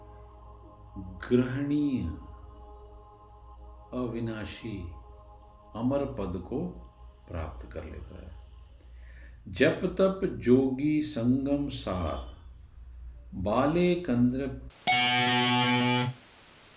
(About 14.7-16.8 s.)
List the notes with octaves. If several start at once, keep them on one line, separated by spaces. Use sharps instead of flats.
B2 F#5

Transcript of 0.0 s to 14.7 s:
अग्रहणीय अविनाशी अमर पद को प्राप्त कर लेता है। जप तप जोगी संगम सार, बाले कंद्र